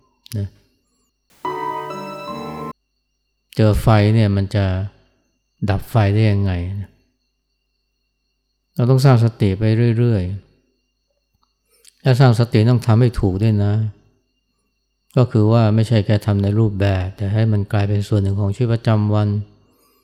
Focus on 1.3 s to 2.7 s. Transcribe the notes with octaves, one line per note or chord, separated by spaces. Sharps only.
D3 D#4 F#4 B5
G3 D5 E6
D#2 D3 C6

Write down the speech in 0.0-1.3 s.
นะ